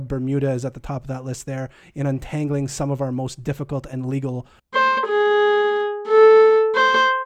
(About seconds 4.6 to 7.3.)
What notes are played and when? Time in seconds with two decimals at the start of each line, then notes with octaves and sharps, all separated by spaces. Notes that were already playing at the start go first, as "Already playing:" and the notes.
4.74 C5
5.07 G#4
6.08 A4
6.75 C5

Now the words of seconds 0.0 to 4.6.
Bermuda is at the top of that list there in untangling some of our most difficult and legal